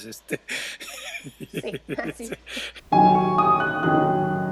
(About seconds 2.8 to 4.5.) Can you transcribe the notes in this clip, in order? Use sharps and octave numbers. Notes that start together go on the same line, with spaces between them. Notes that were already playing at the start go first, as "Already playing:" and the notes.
F#2 D#3 F#3 G#5
C#6
D#6
F#6
F#2 D#3 F#3 F#6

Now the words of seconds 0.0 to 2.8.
Este. Sí, así,